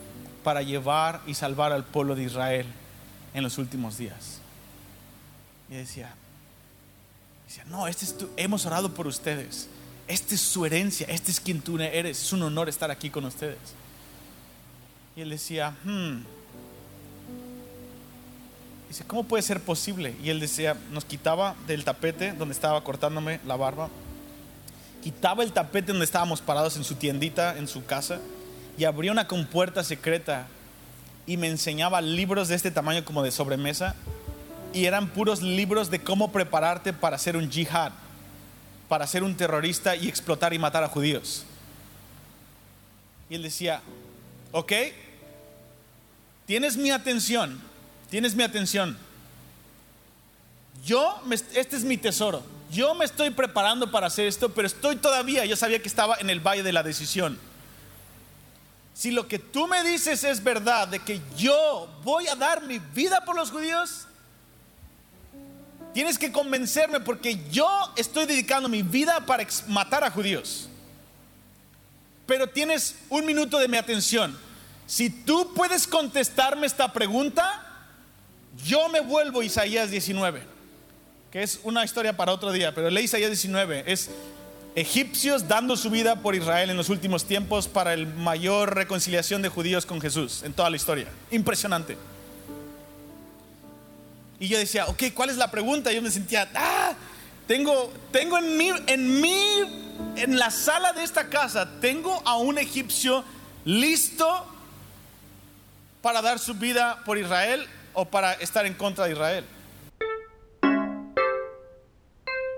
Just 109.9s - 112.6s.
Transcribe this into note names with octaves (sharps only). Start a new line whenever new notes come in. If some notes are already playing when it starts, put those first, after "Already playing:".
A4
G#3 C#4 F#4 E5
G4 A4 C5
C5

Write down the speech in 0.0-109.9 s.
para llevar y salvar al pueblo de Israel en los últimos días. Y decía, decía no, este es tu, hemos orado por ustedes. Esta es su herencia, este es quien tú eres. Es un honor estar aquí con ustedes. Y él decía, hmm. Dice, ¿cómo puede ser posible? Y él decía, nos quitaba del tapete donde estaba cortándome la barba, quitaba el tapete donde estábamos parados en su tiendita, en su casa, y abría una compuerta secreta y me enseñaba libros de este tamaño como de sobremesa, y eran puros libros de cómo prepararte para ser un jihad, para ser un terrorista y explotar y matar a judíos. Y él decía, ok, tienes mi atención tienes mi atención. Yo, este es mi tesoro. Yo me estoy preparando para hacer esto, pero estoy todavía, yo sabía que estaba en el valle de la decisión. Si lo que tú me dices es verdad, de que yo voy a dar mi vida por los judíos, tienes que convencerme porque yo estoy dedicando mi vida para matar a judíos. Pero tienes un minuto de mi atención. Si tú puedes contestarme esta pregunta, yo me vuelvo Isaías 19, que es una historia para otro día, pero lee Isaías 19, es egipcios dando su vida por Israel en los últimos tiempos para el mayor reconciliación de judíos con Jesús en toda la historia. Impresionante. Y yo decía, ok, ¿cuál es la pregunta? Yo me sentía, ah, tengo, tengo en mí, en mí, en la sala de esta casa, tengo a un egipcio listo para dar su vida por Israel o para estar en contra de Israel?